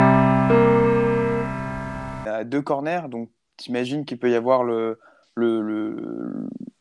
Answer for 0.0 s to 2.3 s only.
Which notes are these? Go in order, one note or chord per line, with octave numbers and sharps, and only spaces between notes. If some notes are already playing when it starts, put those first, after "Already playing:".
Already playing: C3 G3
A#3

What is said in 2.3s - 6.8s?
deux corners, donc t'imagines qu'il peut y avoir le, le, le,